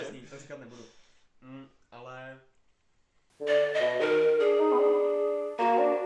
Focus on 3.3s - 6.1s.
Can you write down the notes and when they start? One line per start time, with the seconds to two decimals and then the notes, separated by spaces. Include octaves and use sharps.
3.41 D3
3.48 D5
3.74 D#5
3.80 B2
4.00 D#3 A#4
4.40 D4 G#4
4.59 D#4
4.72 B3
4.79 D4
5.59 A#3 F#4
5.78 D4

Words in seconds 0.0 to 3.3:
jasný, to říkat nebudu. Mm, ale...